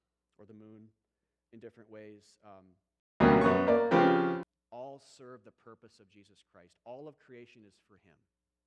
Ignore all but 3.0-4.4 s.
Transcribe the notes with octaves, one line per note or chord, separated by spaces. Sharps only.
D2 B2 F#3 G3 A#3 C#4
F#2 B3 C#6
A#3 D5
C#3 F3 C4 G4 B4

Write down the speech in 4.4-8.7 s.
all serve the purpose of Jesus Christ. All of creation is for him.